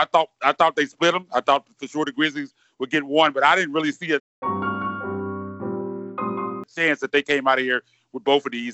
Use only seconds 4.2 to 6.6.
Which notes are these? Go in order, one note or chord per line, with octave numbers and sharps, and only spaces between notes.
G2 G3 C4 A#5 C#6
C#6 F6
C#6 F6
G2 G3 C4
A#2 G3 C4
A#2 G3 C4 C6 D#6
C6 D#6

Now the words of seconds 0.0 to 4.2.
I thought I thought they split them. I thought for sure the Grizzlies would get one, but I didn't really see a